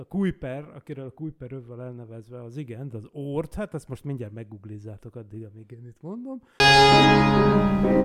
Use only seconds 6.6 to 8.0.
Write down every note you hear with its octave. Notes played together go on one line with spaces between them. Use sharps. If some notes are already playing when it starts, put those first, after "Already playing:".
Already playing: C#3 G#4
G#3 D#4
G3
C4 D#4 G4